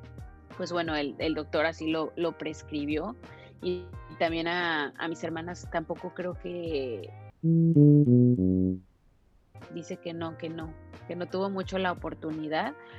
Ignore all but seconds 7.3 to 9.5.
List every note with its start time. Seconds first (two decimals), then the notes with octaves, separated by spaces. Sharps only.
7.44 E3
7.75 D3
8.06 B2
8.37 F#2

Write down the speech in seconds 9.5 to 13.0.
dice que no, que no, que no tuvo mucho la oportunidad,